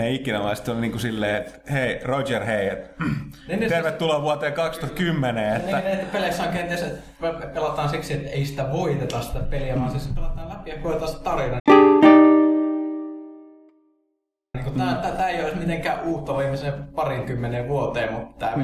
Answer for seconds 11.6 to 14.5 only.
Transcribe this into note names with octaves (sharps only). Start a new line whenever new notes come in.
D4 G4 G#4
D#4 G4 D5